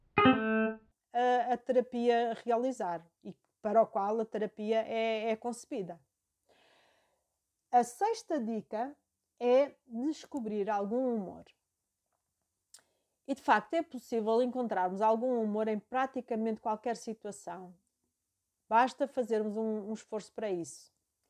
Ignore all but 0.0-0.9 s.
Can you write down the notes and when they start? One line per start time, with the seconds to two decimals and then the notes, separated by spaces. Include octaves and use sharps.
0.18 G#4
0.25 C4
0.33 A3